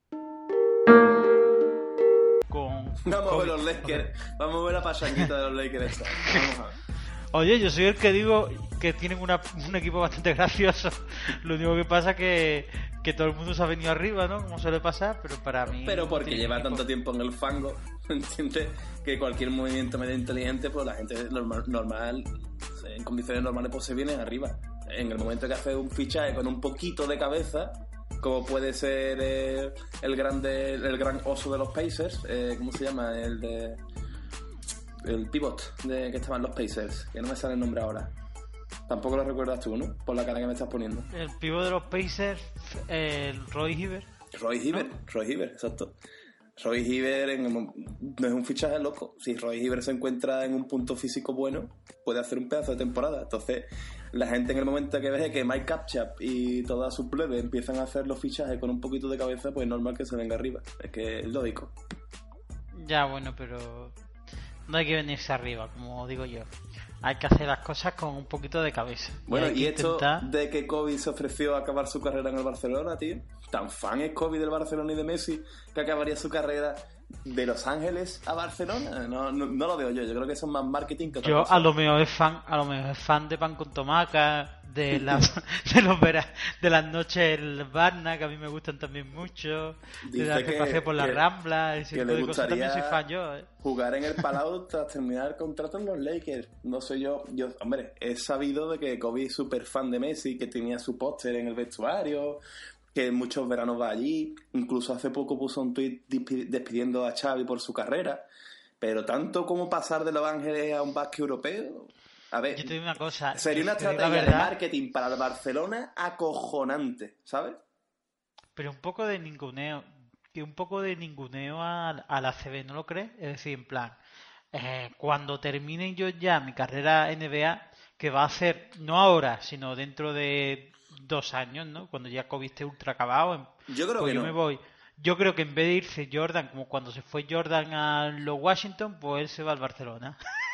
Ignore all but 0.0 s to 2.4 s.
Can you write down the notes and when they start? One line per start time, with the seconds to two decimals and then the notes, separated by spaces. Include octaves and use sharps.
0.12 D#4
0.49 G4 A#4
0.87 A#3 D#4
1.23 G4 A#4
1.61 D#4
1.98 G4 A#4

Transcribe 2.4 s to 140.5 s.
con vamos a ver los Lakers, vamos a ver la pasanguita de los Lakers. Vamos a ver. Oye, yo soy el que digo que tienen una, un equipo bastante gracioso. Lo único que pasa que, que todo el mundo se ha venido arriba, ¿no? Como suele pasar, pero para mí. Pero porque lleva tanto tiempo en el fango, ¿entiendes? Que cualquier movimiento medio inteligente, pues la gente normal, normal en condiciones normales, pues se viene arriba. En el momento que hace un fichaje con un poquito de cabeza, como puede ser eh, el grande el gran oso de los Pacers, eh, ¿cómo se llama? El de el pivot de que estaban los Pacers, que no me sale el nombre ahora. Tampoco lo recuerdas tú, ¿no? Por la cara que me estás poniendo. El pivot de los Pacers, el Roy Hiver. Roy Hiver, Roy Hiver, exacto. Roy Hiver en, no es un fichaje loco. Si Roy Hiver se encuentra en un punto físico bueno, puede hacer un pedazo de temporada. Entonces, la gente en el momento que ve que Mike Capchap y todas sus plebes empiezan a hacer los fichajes con un poquito de cabeza, pues es normal que se venga arriba. Es que es lógico. Ya, bueno, pero no hay que venirse arriba, como digo yo. Hay que hacer las cosas con un poquito de cabeza. Bueno, y, esto de que Kobe se ofreció a acabar su carrera en el Barcelona, tío. Tan fan es Kobe del Barcelona y de Messi que acabaría su carrera de Los Ángeles a Barcelona. No, no, no lo veo yo. Yo creo que eso es más marketing que Yo a lo mejor es fan, a lo mejor es fan de pan con tomaca, de las de los vera- de las noches el Barna que a mí me gustan también mucho, de las que que- pasé por la que- Rambla, ese que tipo le de cosas también soy gustaría fan yo. ¿eh? jugar en el Palau tras terminar el contrato en los Lakers. No sé yo, yo, hombre, he sabido de que Kobe es súper fan de Messi, que tenía su póster en el vestuario, que muchos veranos va allí. Incluso hace poco puso un tweet despidiendo a Xavi por su carrera. Pero tanto como pasar de Los Ángeles a un básquet europeo, a ver, Yo te digo una cosa, sería una la estrategia de marketing para el Barcelona acojonante, ¿sabes? pero un poco de ninguneo, que un poco de ninguneo al, al ACB, ¿no lo crees? Es decir, en plan, eh, cuando termine yo ya mi carrera NBA, que va a ser no ahora, sino dentro de dos años, ¿no? Cuando ya Kobe esté ultra acabado, Yo creo pues que yo no. me voy. Yo creo que en vez de irse Jordan, como cuando se fue Jordan a los Washington, pues él se va al Barcelona.